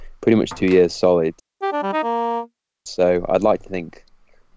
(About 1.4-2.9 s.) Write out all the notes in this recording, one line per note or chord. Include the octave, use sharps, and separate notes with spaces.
G4
D4
G3
D#4
A#3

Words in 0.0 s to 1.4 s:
pretty much two years solid.